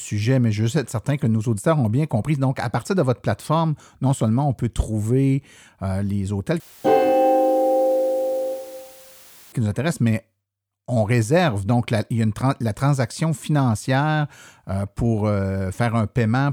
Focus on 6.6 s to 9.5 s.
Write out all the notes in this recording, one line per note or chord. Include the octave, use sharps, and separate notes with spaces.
C4 D#4 F#4 G4 A4 C5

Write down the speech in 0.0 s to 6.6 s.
sujet, mais je suis certain que nos auditeurs ont bien compris. Donc, à partir de votre plateforme, non seulement on peut trouver euh, les hôtels